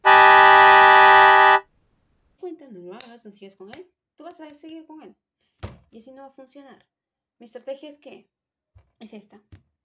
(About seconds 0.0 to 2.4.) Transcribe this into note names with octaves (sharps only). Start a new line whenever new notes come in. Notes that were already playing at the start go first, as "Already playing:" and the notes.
G4 D#5 G#5 A5 B5 F#6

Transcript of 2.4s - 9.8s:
cuenta, no lo hagas, no sigas con él, tú vas a seguir con él. Y así no va a funcionar. Mi estrategia es que, es esta,